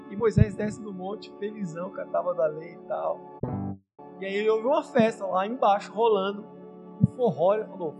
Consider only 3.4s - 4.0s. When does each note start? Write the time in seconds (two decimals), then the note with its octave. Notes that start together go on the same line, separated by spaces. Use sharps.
3.43 B2
3.48 D3
3.52 G2